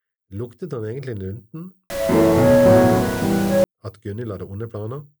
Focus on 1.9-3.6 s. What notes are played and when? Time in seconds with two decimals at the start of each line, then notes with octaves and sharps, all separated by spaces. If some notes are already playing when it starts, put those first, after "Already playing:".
Already playing: C#5 E5
2.09 F#2 E3 A3 C#4
2.37 B1 A4 C#5
2.65 A2 F#3 B3 E4
2.92 F#2 B4
3.20 E3 G3
3.48 A4 C#5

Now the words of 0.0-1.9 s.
Luktet han egentlig lunten